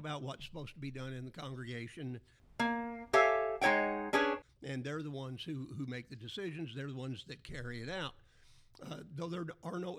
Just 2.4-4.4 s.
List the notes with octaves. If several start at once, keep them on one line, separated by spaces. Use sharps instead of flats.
A#3
G4 A4 C#5 E5 F5 G#5
G#3 D#4 C#5 F#5 G5
C#4 D4 G#4 B4 C#5